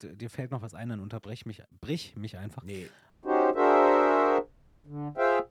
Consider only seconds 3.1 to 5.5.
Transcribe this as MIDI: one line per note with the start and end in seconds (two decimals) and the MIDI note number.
3.25 3.50 61
3.25 3.50 63
3.25 3.50 66
3.25 3.50 67
3.25 3.50 72
3.55 4.38 62
3.55 4.38 66
3.55 4.38 68
3.55 4.38 70
3.55 4.38 72
3.55 4.38 76
4.87 5.08 50
5.18 5.39 65
5.18 5.39 68
5.18 5.39 72
5.18 5.39 76
5.18 5.39 77
5.18 5.39 79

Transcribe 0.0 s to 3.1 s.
dir fällt noch was ein, dann unterbrech mich, brich mich einfach. nee.